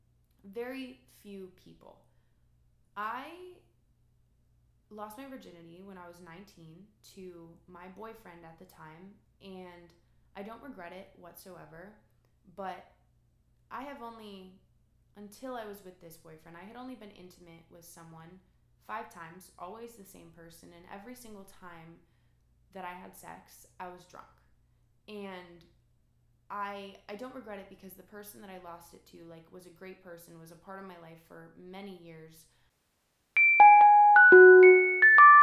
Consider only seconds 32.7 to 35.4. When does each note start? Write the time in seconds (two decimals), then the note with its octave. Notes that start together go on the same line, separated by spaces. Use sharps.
33.37 D7
33.60 G#5
33.81 G#5
34.16 F#6
34.32 F#4
34.63 C#7
35.02 A6
35.18 D6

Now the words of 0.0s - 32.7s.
very few people. I lost my virginity when I was 19 to my boyfriend at the time and I don't regret it whatsoever, but I have only, until I was with this boyfriend, I had only been intimate with someone five times, always the same person, and every single time that I had sex, I was drunk. And I I don't regret it because the person that I lost it to like was a great person, was a part of my life for many years.